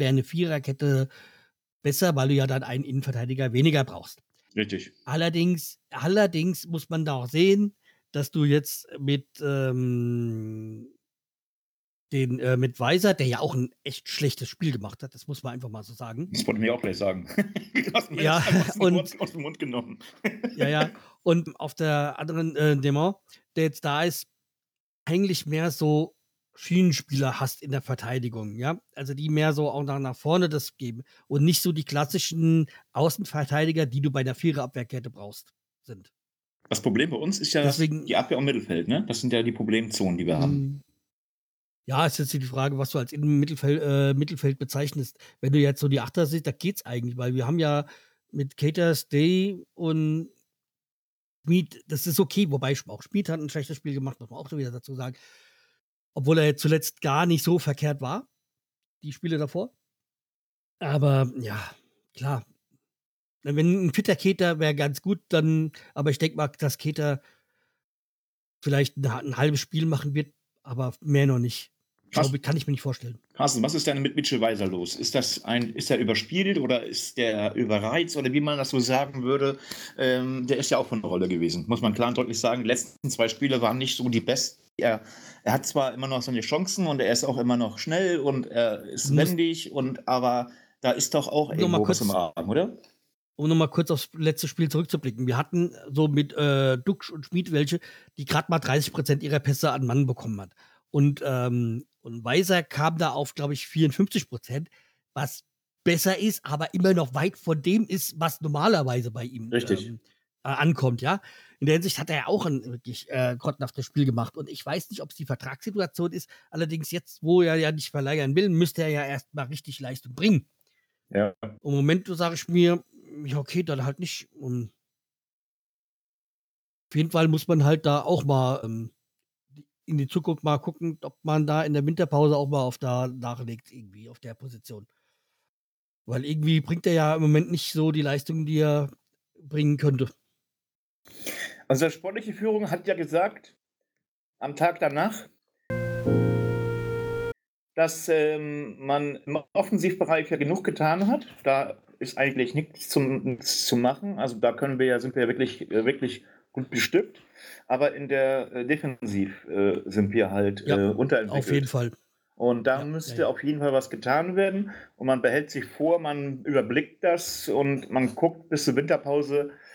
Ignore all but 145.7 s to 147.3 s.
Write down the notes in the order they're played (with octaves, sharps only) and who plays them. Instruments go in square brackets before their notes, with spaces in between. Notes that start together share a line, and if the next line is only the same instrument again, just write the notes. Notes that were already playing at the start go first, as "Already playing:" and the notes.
Already playing: [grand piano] A#2 F3 [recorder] C5
[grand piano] A#2 F3 C4 D#4 G#4 [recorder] A#4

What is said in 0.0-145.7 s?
wäre eine Viererkette besser, weil du ja dann einen Innenverteidiger weniger brauchst. Richtig. Allerdings, allerdings muss man da auch sehen, dass du jetzt mit ähm, den äh, mit Weiser, der ja auch ein echt schlechtes Spiel gemacht hat, das muss man einfach mal so sagen. Das wollte ich mir auch gleich sagen. ja, und aus dem Mund genommen. ja, ja. Und auf der anderen äh, Demo, der jetzt da ist, eigentlich mehr so Schienenspieler hast in der Verteidigung, ja. Also die mehr so auch nach, nach vorne das geben und nicht so die klassischen Außenverteidiger, die du bei der Viererabwehrkette brauchst, sind. Das Problem bei uns ist ja Deswegen, die Abwehr im Mittelfeld, ne? Das sind ja die Problemzonen, die wir haben. Ja, ist jetzt die Frage, was du als Mittelfeld, äh, Mittelfeld bezeichnest. Wenn du jetzt so die Achter siehst, da geht's eigentlich, weil wir haben ja mit Caters, Day und Schmied, das ist okay, wobei auch Schmied hat ein schlechtes Spiel gemacht, muss man auch wieder dazu sagen obwohl er zuletzt gar nicht so verkehrt war, die Spiele davor. Aber ja, klar. Wenn ein fitter Keter wäre ganz gut, dann, aber ich denke mal, dass Keter vielleicht ein, ein halbes Spiel machen wird, aber mehr noch nicht. Glaube, kann ich mir nicht vorstellen. Carsten, was ist denn mit Mitchell Weiser los? Ist das ein, ist er überspielt oder ist der überreizt oder wie man das so sagen würde? Ähm, der ist ja auch von der Rolle gewesen, muss man klar und deutlich sagen. Die letzten zwei Spiele waren nicht so die besten. Er, er hat zwar immer noch seine Chancen und er ist auch immer noch schnell und er ist wendig und aber da ist doch auch irgendwo was im Arm, oder? Um nochmal kurz aufs letzte Spiel zurückzublicken. Wir hatten so mit äh, Duxch und Schmid welche, die gerade mal 30 Prozent ihrer Pässe an Mann bekommen hat. Und, ähm, und Weiser kam da auf, glaube ich, 54 Prozent, was besser ist, aber immer noch weit von dem ist, was normalerweise bei ihm Richtig. Ähm, äh, ankommt, ja. In der Hinsicht hat er ja auch ein wirklich äh, grottenhaftes Spiel gemacht. Und ich weiß nicht, ob es die Vertragssituation ist. Allerdings jetzt, wo er ja nicht verleihen will, müsste er ja erst mal richtig Leistung bringen. Ja. Im Moment sage ich mir, ja, okay, dann halt nicht. Und auf jeden Fall muss man halt da auch mal ähm, in die Zukunft mal gucken, ob man da in der Winterpause auch mal auf da nachlegt, irgendwie auf der Position. Weil irgendwie bringt er ja im Moment nicht so die Leistung, die er bringen könnte. Also die sportliche Führung hat ja gesagt, am Tag danach,